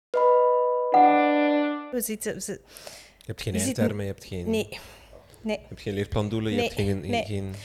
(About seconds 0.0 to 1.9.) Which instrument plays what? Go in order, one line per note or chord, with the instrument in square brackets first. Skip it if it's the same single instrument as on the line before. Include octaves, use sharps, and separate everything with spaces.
[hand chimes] B4 D#5 B5
[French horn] D4 [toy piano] F#5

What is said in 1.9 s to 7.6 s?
We zitten, je hebt geen eindtermen, je hebt geen... Nee, Nee. Je hebt geen leerplandoelen, je, hebt geen, geen...